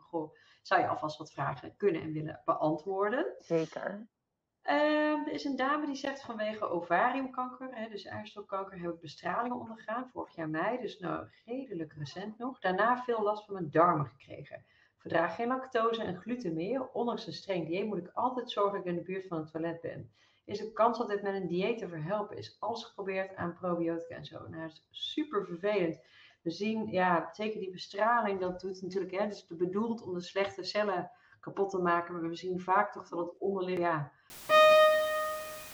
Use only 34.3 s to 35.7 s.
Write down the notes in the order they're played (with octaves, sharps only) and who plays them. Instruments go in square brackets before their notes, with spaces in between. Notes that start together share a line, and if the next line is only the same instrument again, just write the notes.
[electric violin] D#5